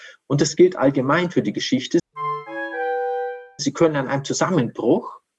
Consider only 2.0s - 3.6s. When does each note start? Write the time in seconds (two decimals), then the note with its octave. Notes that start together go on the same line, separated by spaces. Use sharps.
2.16 D3 A4 C6
2.47 E4 C#5 G#5
2.73 B4 G5